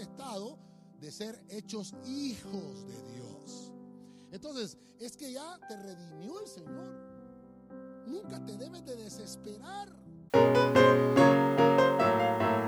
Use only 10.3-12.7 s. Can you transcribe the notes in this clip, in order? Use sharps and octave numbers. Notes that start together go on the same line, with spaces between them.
B2 G#3 C#4 A#4
B4
B2 G#3 C#4 C5
C#3 F#3 A#3 C#5
C#3 F#3 A#3 A#4
C5
A2 F#3 A#3 E5
F5
A2 F#3 A#3 E5